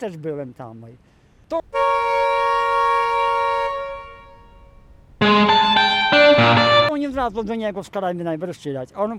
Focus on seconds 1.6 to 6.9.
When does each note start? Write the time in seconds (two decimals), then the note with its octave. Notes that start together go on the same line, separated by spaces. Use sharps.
1.74 A#4 C#5
5.22 G#3
5.49 A5
5.77 G5
6.13 D4
6.38 A#2
6.57 D5